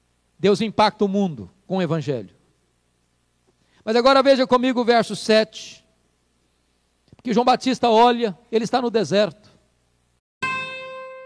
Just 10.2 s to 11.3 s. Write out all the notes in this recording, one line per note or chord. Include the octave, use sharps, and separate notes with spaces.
C5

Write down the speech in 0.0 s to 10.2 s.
Deus impacta o mundo com o Evangelho. Mas agora veja comigo o verso 7. Que João Batista olha, ele está no deserto,